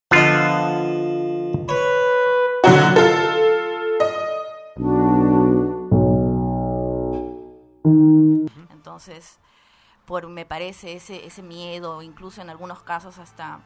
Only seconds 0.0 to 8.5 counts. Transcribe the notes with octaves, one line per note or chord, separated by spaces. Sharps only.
D3 F3 B3 F4 D#5
B4 C#5
D3 E3 F#3 F#4
F4 A4
D#5
B1 D4 F#4
B1
D#3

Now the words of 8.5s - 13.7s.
Entonces, por me parece ese ese miedo, incluso en algunos casos hasta